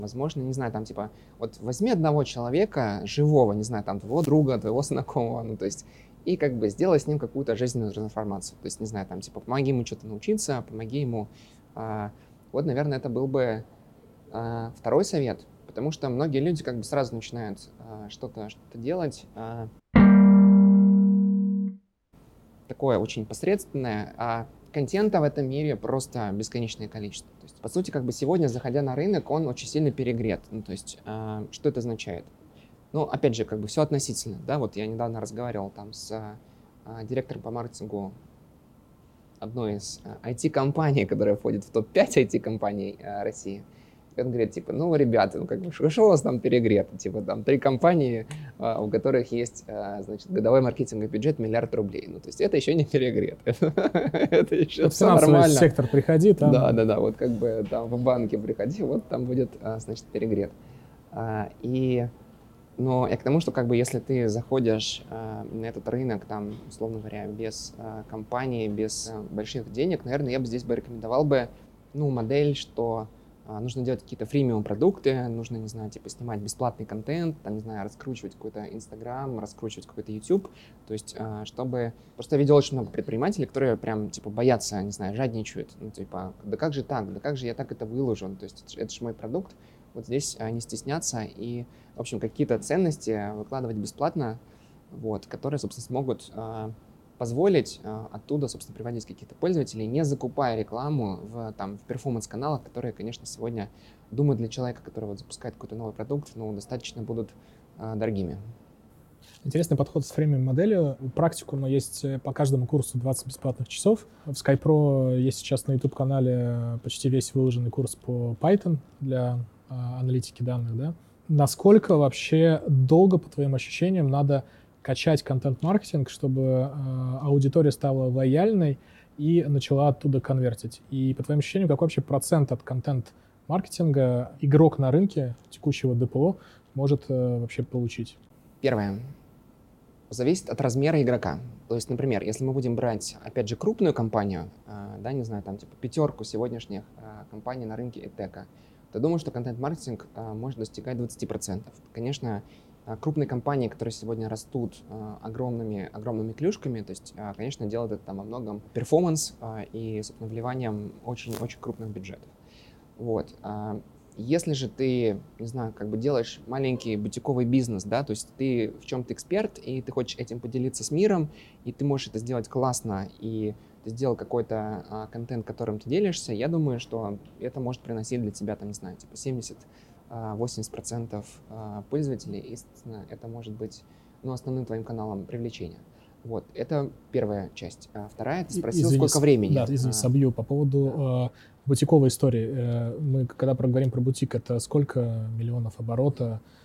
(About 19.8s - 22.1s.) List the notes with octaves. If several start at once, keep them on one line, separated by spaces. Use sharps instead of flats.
G3 A3 A#3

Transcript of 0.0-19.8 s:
Возможно, не знаю, там, типа, вот возьми одного человека, живого, не знаю, там, твоего друга, твоего знакомого, ну, то есть, и как бы сделай с ним какую-то жизненную трансформацию. То есть, не знаю, там, типа, помоги ему что-то научиться, помоги ему... А, вот, наверное, это был бы а, второй совет, потому что многие люди как бы сразу начинают а, что-то что делать,